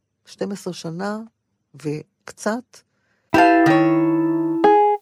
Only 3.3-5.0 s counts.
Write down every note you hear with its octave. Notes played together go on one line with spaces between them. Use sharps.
E4 G4 B4 F5 A5
D#3 C#5
G#4